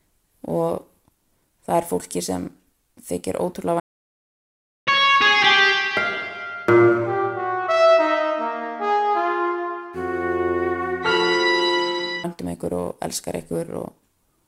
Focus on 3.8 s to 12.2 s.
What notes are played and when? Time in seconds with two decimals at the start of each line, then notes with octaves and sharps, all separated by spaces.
4.88 C#5
5.22 G#4
5.44 G4
5.97 F5
6.68 A#2
7.06 G4
7.35 F#4
7.68 E5
7.99 D#4
8.39 A#3
8.80 G#4
9.15 F4
9.94 F2 F#4
11.05 F3 A4 B5 F6 B6 F7